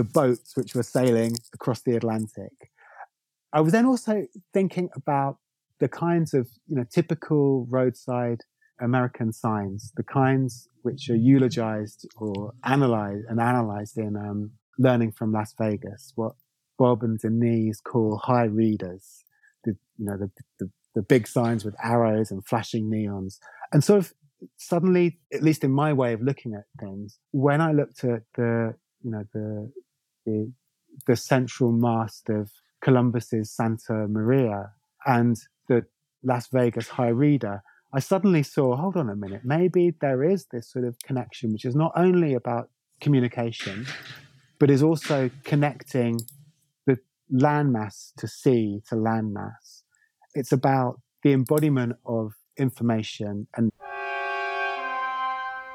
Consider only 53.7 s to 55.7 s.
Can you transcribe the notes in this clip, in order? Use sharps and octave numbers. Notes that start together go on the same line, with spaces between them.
F#4 G4 C#5 F5 G5 G#5
C4 G5 C6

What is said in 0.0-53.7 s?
boats which were sailing across the Atlantic. I was then also thinking about the kinds of you know typical roadside American signs, the kinds which are eulogized or analyzed and analyzed in um, Learning from Las Vegas, what Bob and Denise call high readers, the, you know, the, the, the big signs with arrows and flashing neons. And sort of suddenly, at least in my way of looking at things, when I looked at the, you know, the, the, the central mast of Columbus's Santa Maria and the Las Vegas High Reader, I suddenly saw, hold on a minute, maybe there is this sort of connection, which is not only about communication, but is also connecting the, landmass to sea to landmass. It's about the embodiment of information and